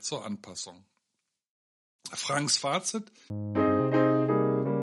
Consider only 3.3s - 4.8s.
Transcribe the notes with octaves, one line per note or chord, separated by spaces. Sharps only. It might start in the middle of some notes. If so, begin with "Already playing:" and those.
Already playing: G#2
G2 C4 D#4 G#4 C5 D#5
G2
C3
C4 D#4 G#4 C5 D#5
G3 A#3 D#4 G#4
C#3 G3 A#3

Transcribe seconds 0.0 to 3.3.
zur Anpassung. Franks Fazit,